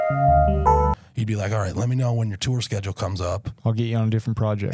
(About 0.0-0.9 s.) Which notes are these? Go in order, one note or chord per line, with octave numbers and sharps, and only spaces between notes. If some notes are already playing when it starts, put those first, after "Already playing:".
Already playing: D#5 F5
C#3
D2
G3
D2 A4 B4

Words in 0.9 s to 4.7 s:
he'd be like, all right, let me know when your tour schedule comes up, I'll get you on a different project.